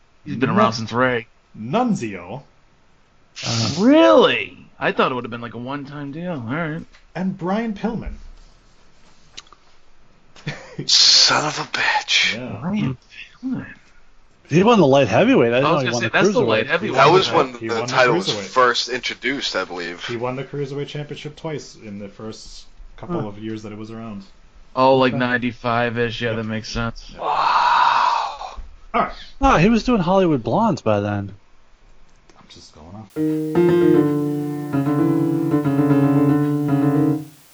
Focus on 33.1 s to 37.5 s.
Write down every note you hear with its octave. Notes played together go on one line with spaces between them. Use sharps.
D#3
F3
F3
D#3
D3
C#3
D3
E3
D3
C#3
D3
C#3
D3
D3
D3
C#3
D3
D#3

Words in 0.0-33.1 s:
he's been around since Rey. Nunzio, Really? I thought it would have been like a one-time deal. All right. and Brian Pillman. Son of a bitch. Yeah. Brian Pillman. He won the light heavyweight. I I was gonna say, the that's the light heavyweight. That was when won the the title was first introduced, I believe. He won the Cruiserweight Championship twice in the first couple Huh. of years that it was around. Oh, like 95-ish. Yeah, that makes sense. Wow. Alright. Ah, he was doing Hollywood Blondes by then. I'm just going off.